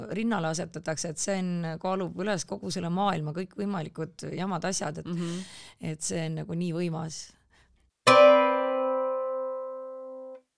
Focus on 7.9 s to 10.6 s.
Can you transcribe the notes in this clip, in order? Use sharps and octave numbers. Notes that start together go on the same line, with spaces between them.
C4 B4 D5